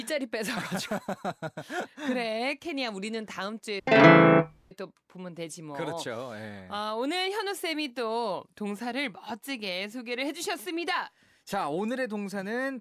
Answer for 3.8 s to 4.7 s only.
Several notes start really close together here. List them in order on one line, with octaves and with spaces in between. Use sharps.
C4 A3 C#3 G2 E3